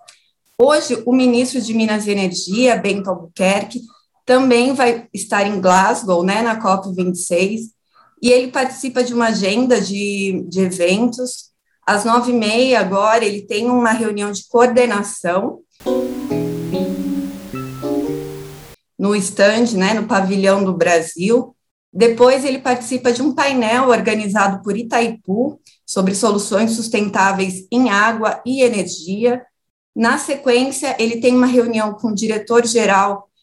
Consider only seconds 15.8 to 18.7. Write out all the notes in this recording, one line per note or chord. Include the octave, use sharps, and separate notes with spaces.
B3 C4 D4 F#4 B4 C5
B2 E3 D4 E4 G#4
F#3 G3 C#4 D4
C3 E6
C#4 D4 F4 G#4 D5
D3 G4 A#4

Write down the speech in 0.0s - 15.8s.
Hoje, o ministro de Minas e Energia, Bento Albuquerque, também vai estar em Glasgow, né, na COP26, e ele participa de uma agenda de, de eventos. Às nove e meia, agora, ele tem uma reunião de coordenação